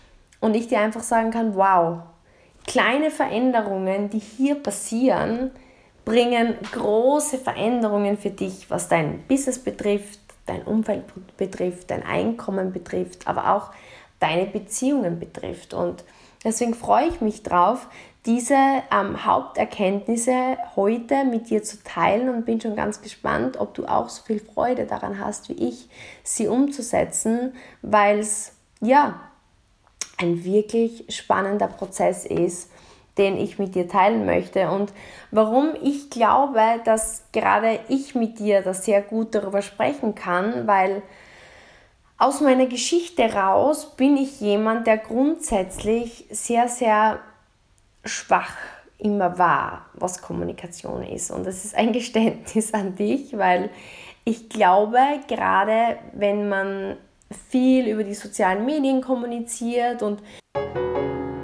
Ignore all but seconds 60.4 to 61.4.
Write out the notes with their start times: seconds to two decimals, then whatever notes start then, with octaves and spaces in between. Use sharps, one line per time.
60.55 E1 G#4 C#5
60.75 E1 F#4 B4
60.95 C#3 G#4 C#5
61.15 C#3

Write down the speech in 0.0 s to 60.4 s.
Und ich dir einfach sagen kann, wow, kleine Veränderungen, die hier passieren, bringen große Veränderungen für dich, was dein Business betrifft, dein Umfeld betrifft, dein Einkommen betrifft, aber auch deine Beziehungen betrifft. Und deswegen freue ich mich drauf, diese ähm, Haupterkenntnisse heute mit dir zu teilen und bin schon ganz gespannt, ob du auch so viel Freude daran hast wie ich, sie umzusetzen, weil es ja ein wirklich spannender Prozess ist, den ich mit dir teilen möchte. Und warum ich glaube, dass gerade ich mit dir das sehr gut darüber sprechen kann, weil aus meiner Geschichte raus bin ich jemand, der grundsätzlich sehr, sehr schwach immer war, was Kommunikation ist. Und das ist ein Geständnis an dich, weil ich glaube, gerade wenn man viel über die sozialen Medien kommuniziert und